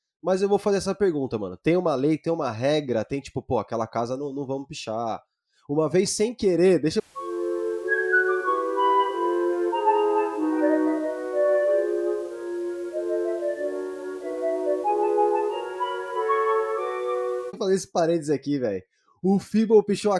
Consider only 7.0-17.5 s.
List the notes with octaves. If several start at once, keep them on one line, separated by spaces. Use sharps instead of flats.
F4 A4 C5 C#6
F#4 A4 C#5
G#6
G6
F#6
D6
E4 G4 B4 C#6
B5
F4 A4 C5
E4 G#4 C5 A#5
A5
A#5
A5
D#4 F#4 B4
G5
D5
D#5
E5
F#4 B4 D#5
D5
F4 G#4 C5
F4 A#4 C#5
F4 A4 C5 D#5
D#5
E5
D5
D4 F#4 A#4 C#5
D#4 F#4 B4 E5
E5
D5
F4 G#4 B4 G#5
A5
G#5
A5
F#4 A#4 C#5 A#5
B5
F#4 A4 C#5 B5
C#6
C#6
F#4 B4 D6